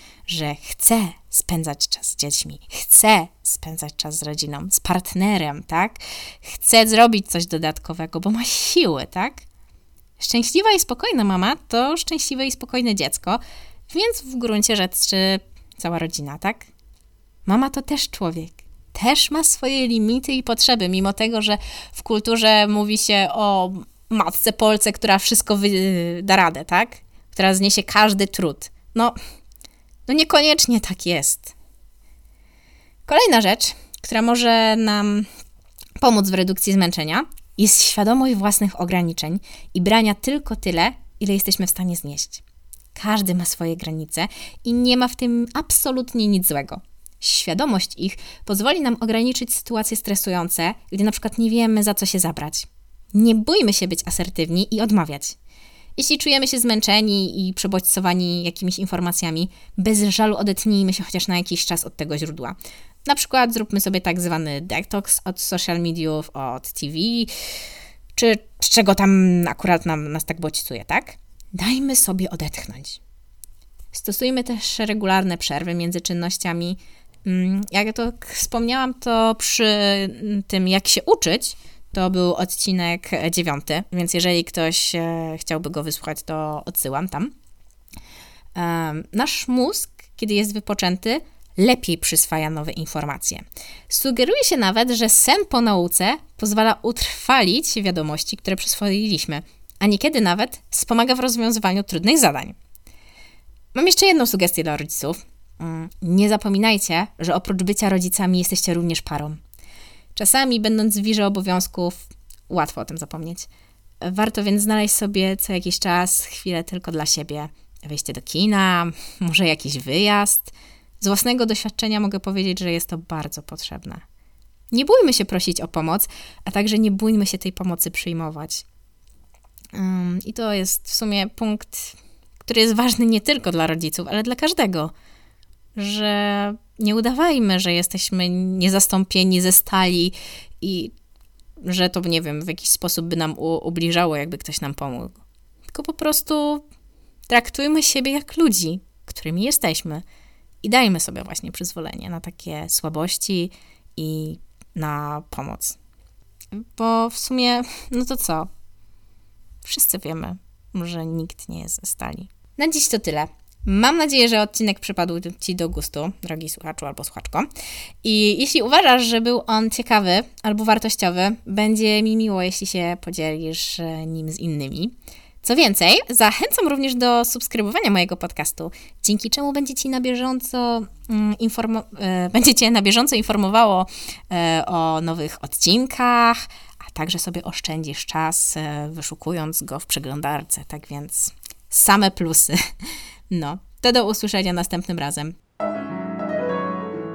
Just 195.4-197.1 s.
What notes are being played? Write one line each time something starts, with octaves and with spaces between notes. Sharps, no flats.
G#2 E5
C#4
F#3
G#2
G#2 E5
D#5
C#4 B4
F#3 C#5
G#2
A3
E3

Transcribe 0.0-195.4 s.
że chce spędzać czas z dziećmi, chce spędzać czas z rodziną, z partnerem, tak? Chce zrobić coś dodatkowego, bo ma siły, tak? Szczęśliwa i spokojna mama to szczęśliwe i spokojne dziecko, więc w gruncie rzeczy cała rodzina, tak? Mama to też człowiek. Też ma swoje limity i potrzeby, mimo tego, że w kulturze mówi się o matce Polce, która wszystko wy- da radę, tak? Która zniesie każdy trud. No, no niekoniecznie tak jest. Kolejna rzecz, która może nam pomóc w redukcji zmęczenia, jest świadomość własnych ograniczeń i brania tylko tyle, ile jesteśmy w stanie znieść. Każdy ma swoje granice i nie ma w tym absolutnie nic złego. Świadomość ich pozwoli nam ograniczyć sytuacje stresujące, gdy na przykład nie wiemy, za co się zabrać. Nie bójmy się być asertywni i odmawiać. Jeśli czujemy się zmęczeni i przebodźcowani jakimiś informacjami, bez żalu odetnijmy się chociaż na jakiś czas od tego źródła. Na przykład zróbmy sobie tak zwany detox od social mediów, od TV, czy czego tam akurat nam, nas tak bodźcuje, tak? Dajmy sobie odetchnąć. Stosujmy też regularne przerwy między czynnościami. Mm, jak to wspomniałam, to przy tym, jak się uczyć, to był odcinek dziewiąty, więc jeżeli ktoś e, chciałby go wysłuchać, to odsyłam tam. Nasz mózg, kiedy jest wypoczęty, lepiej przyswaja nowe informacje. Sugeruje się nawet, że sen po nauce pozwala utrwalić wiadomości, które przyswoiliśmy, a niekiedy nawet wspomaga w rozwiązywaniu trudnych zadań. Mam jeszcze jedną sugestię dla rodziców. Mm, nie zapominajcie, że oprócz bycia rodzicami jesteście również parą. Czasami, będąc w wirze obowiązków, łatwo o tym zapomnieć. Warto więc znaleźć sobie co jakiś czas chwilę tylko dla siebie. Wejście do kina, może jakiś wyjazd. Z własnego doświadczenia mogę powiedzieć, że jest to bardzo potrzebne. Nie bójmy się prosić o pomoc, a także nie bójmy się tej pomocy przyjmować. Um, I to jest w sumie punkt, który jest ważny nie tylko dla rodziców, ale dla każdego. Że nie udawajmy, że jesteśmy niezastąpieni ze stali i że to, nie wiem, w jakiś sposób by nam ubliżało, jakby ktoś nam pomógł. Tylko po prostu traktujmy siebie jak ludzi, którymi jesteśmy i dajmy sobie właśnie przyzwolenie na takie słabości i na pomoc. Bo w sumie, no to co? Wszyscy wiemy, że nikt nie jest ze stali. Na dziś to tyle. Mam nadzieję, że odcinek przypadł Ci do gustu, drogi słuchaczu albo słuchaczko. I jeśli uważasz, że był on ciekawy albo wartościowy, będzie mi miło, jeśli się podzielisz e, nim z innymi. Co więcej, zachęcam również do subskrybowania mojego podcastu, dzięki czemu będzie Ci na bieżąco mm, informo- e, będzie Cię na bieżąco informowało e, o nowych odcinkach, a także sobie oszczędzisz czas, wyszukując go w przeglądarce. Tak więc same plusy. No, to do usłyszenia następnym razem.